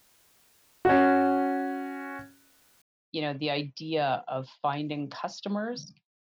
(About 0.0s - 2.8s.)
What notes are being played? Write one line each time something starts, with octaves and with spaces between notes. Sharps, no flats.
C#4 F#4